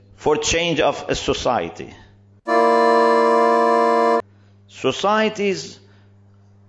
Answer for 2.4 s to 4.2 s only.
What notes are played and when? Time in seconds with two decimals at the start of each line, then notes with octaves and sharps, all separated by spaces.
2.48 A#3 E4 F4 D5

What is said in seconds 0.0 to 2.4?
for change of a society.